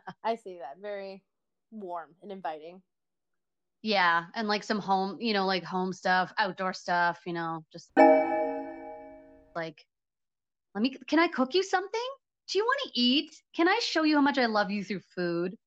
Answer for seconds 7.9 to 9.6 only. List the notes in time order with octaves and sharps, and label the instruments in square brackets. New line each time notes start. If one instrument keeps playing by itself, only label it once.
[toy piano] C#4 E4 A#4 D#5 G#5 A#5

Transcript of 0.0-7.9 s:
I see that. Very warm and inviting. yeah, and like some home, you know, like home stuff, outdoor stuff, you know, just